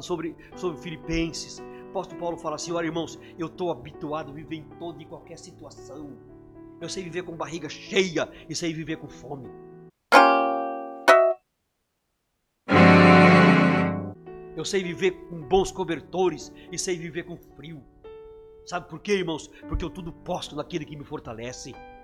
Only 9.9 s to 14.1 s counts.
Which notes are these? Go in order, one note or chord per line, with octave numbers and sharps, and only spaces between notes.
A#3 C#4 F4 G4
F#4 D#5 E5
G2 D3 F3 G#3 C4 F#4